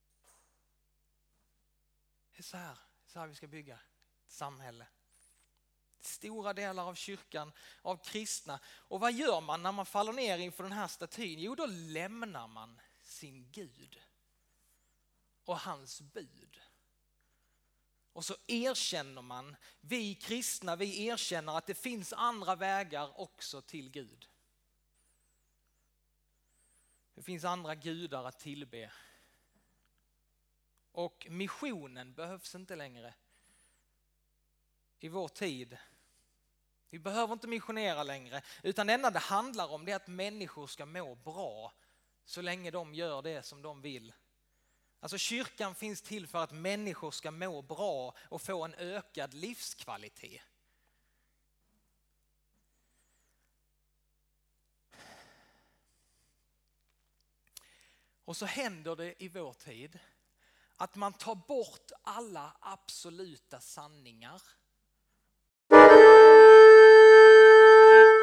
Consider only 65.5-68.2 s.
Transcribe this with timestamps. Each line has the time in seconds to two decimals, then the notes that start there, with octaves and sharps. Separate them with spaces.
65.72 D#4 G#4 A#4 B4 D5
65.89 A4 G6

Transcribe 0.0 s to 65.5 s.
Det är så här, så här vi ska bygga ett samhälle. Stora delar av kyrkan, av kristna. Och vad gör man när man faller ner inför den här statyn? Jo, då lämnar man sin Gud och hans bud. Och så erkänner man, vi kristna, vi erkänner att det finns andra vägar också till Gud. Det finns andra gudar att tillbe. Och missionen behövs inte längre i vår tid. Vi behöver inte missionera längre, utan det enda det handlar om är att människor ska må bra så länge de gör det som de vill. Alltså kyrkan finns till för att människor ska må bra och få en ökad livskvalitet. Och så händer det i vår tid att man tar bort alla absoluta sanningar